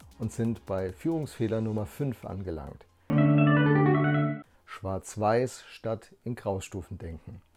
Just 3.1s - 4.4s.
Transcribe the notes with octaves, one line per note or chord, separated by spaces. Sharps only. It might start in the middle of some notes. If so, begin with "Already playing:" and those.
Already playing: D3 A3 C#4
E5
E5
D5
B4
A4
G4
F#4
E5
F#5
E5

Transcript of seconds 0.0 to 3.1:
und sind bei Führungsfehler Nummer 5 angelangt.